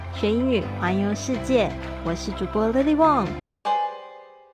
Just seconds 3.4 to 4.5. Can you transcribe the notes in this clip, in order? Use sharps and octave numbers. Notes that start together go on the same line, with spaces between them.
G4 G#4 B4 C5 D5